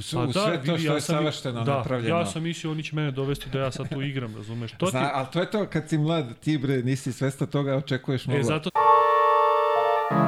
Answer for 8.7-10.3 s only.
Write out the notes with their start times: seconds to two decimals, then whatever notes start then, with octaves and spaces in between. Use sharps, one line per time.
8.75 A4 A#4 D5 A5 C#6
9.76 F5
10.11 C#3 E3 G#3